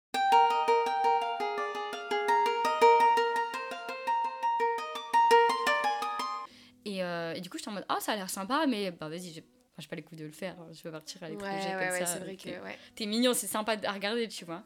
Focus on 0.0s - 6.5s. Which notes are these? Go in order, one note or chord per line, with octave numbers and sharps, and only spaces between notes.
G5
A#4
D#5
A#4
G5
A#4
F5
G#4
D5
G#4
F5
G#4
A#5
A#4
D#5
A#4
A#5
A#4
A#5
C5
F5
C5
A#5
C5
A#5
A#4
D#5
D6
A#5
A#4
C6
D5
G#5
D#6
C6